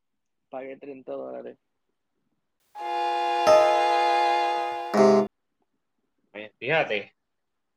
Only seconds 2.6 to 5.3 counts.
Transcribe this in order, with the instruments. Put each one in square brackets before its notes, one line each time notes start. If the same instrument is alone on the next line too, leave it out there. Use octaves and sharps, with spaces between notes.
[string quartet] F4 B4 [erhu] G#5
[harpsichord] A4 [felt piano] D#5
[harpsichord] G#2 C3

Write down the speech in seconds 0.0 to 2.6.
Pagué 30 dólares.